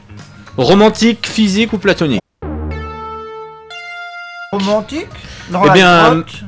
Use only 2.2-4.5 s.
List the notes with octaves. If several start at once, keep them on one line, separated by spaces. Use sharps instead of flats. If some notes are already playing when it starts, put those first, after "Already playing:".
D#2
A4
F5